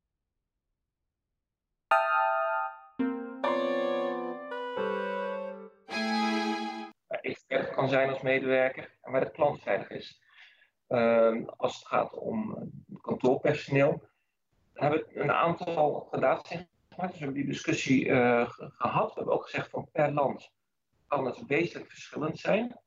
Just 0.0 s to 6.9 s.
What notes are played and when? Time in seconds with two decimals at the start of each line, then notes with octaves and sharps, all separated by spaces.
1.91 E5 G5 A5 D#6 F6
2.99 A#3 C4
3.44 F3 B3 C#5 D5 C6
4.51 B4
4.76 G3 A4 C5 C#5
5.90 A3 E4 G#4 G5 G#5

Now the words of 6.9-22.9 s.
Waar ik veilig kan zijn als medewerker en waar de klant veilig is. Uh, als het gaat om kantoorpersoneel, hebben we een aantal data gemaakt. Dus we hebben die discussie uh, gehad. We hebben ook gezegd van per land kan het wezenlijk verschillend zijn.